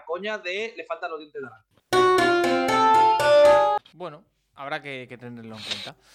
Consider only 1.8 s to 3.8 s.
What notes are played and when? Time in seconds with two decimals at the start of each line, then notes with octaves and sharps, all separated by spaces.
1.93 F#4
2.18 F4
2.44 C4
2.68 A4
2.94 F4
3.20 D4
3.45 G#4